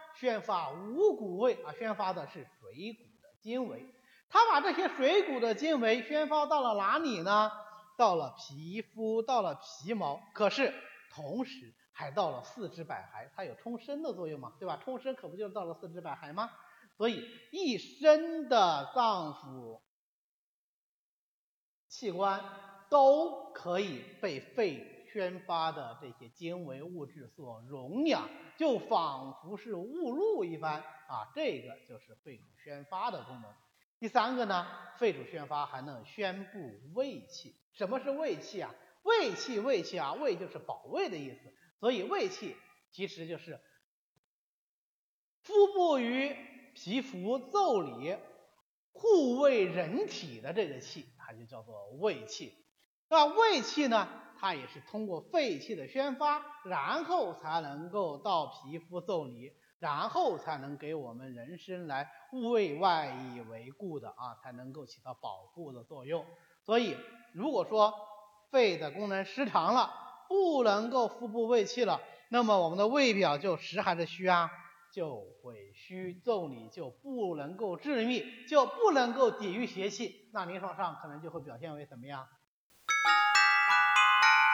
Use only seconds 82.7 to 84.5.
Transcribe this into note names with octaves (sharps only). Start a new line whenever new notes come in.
E6 G#6 C#7
G#5 D#6 F6 G#6 A#6 F7
D6 F6 G6 A#6 B6 E7
G#5 B5 D6 F#6 E7
C6 D#6 C7 D#7 F#7
A5 F6 F#6 A#6 C#7 D7